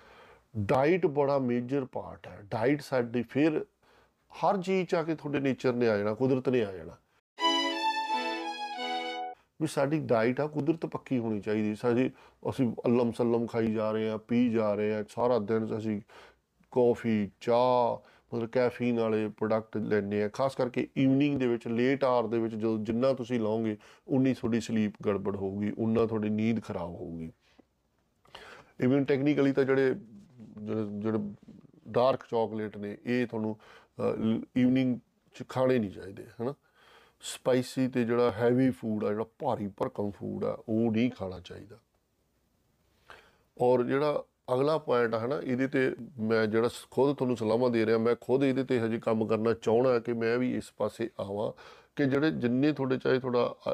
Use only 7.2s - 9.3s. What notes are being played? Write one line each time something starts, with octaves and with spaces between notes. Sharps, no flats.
C#4 E4 G#4 B5
A5
B3 E4 A4 A5
G#5
B3 E4 G#4 F#5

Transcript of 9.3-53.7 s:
ਵੀ ਸਾਡੀ ਡਾਈਟ ਆ, ਕੁਦਰਤ ਪੱਕੀ ਹੋਣੀ ਚਾਹੀਦੀ। ਸਾਡੀ, ਅਸੀਂ ਅੱਲਮ ਸੱਲਮ ਖਾਈ ਜਾ ਰਹੇ ਆ ਪੀ ਜਾ ਰਹੇ ਆ ਸਾਰਾ ਦਿਨ ਅਸੀਂ ਕੌਫੀ, ਚਾਹ ਮਤਲਬ ਕੈਫੀਨ ਵਾਲੇ ਪ੍ਰੋਡਕਟ ਲੈਣੇ ਆ। ਖਾਸ ਕਰਕੇ ਈਵਨਿੰਗ ਦੇ ਵਿੱਚ ਲੇਟ ਆਰ ਦੇ ਵਿੱਚ ਜਦੋਂ ਜਿੰਨਾ ਤੁਸੀਂ ਲਾਓਗੇ, ਉਨੀ ਤੁਹਾਡੀ ਸਲੀਪ ਗੜਬੜ ਹੋਊਗੀ, ਉਨਾ ਤੁਹਾਡੀ ਨੀਂਦ ਖਰਾਬ ਹੋਊਗੀ। ਇਵਨ ਟੈਕਨੀਕਲੀ ਤਾਂ ਜਿਹੜੇ ਜਿਹੜੇ ਜਿਹੜੇ ਡਾਰਕ ਚਾਕਲੇਟ ਨੇ, ਇਹ ਤੁਹਾਨੂੰ ਈਵਨਿੰਗ ਚ ਖਾਣੇ ਨਹੀਂ ਚਾਹੀਦੇ, ਹਨਾ? ਸਪਾਈਸੀ ਤੇ ਜਿਹੜਾ ਹੈਵੀ ਫੂਡ ਆ, ਜਿਹੜਾ ਭਾਰੀ ਭਰਕਮ ਫੂਡ ਆ, ਉਹ ਨਹੀਂ ਖਾਣਾ ਚਾਹੀਦਾ। ਔਰ ਜਿਹੜਾ ਅਗਲਾ ਪੁਆਇੰਟ ਹੈ ਨਾ ਇਹਦੇ ਤੇ ਮੈਂ ਜਿਹੜਾ ਸ- ਖੁਦ ਤੁਹਾਨੂੰ ਸਲਾਹਾਂ ਦੇ ਰਿਹਾ, ਮੈਂ ਖੁਦ ਇਹਦੇ ਤੇ ਹਜੇ ਕੰਮ ਕਰਨਾ ਚਾਹਣਾ ਕਿ ਮੈਂ ਵੀ ਇਸ ਪਾਸੇ ਆਵਾਂ ਕਿ ਜਿਹੜੇ ਜਿੰਨੇ ਤੁਹਾਡੇ ਚਾਹੇ ਤੁਹਾਡਾ